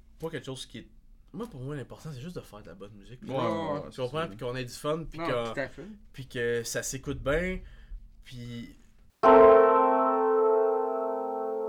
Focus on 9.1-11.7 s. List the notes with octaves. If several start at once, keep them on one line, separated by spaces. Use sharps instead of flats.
A3 C4 A#4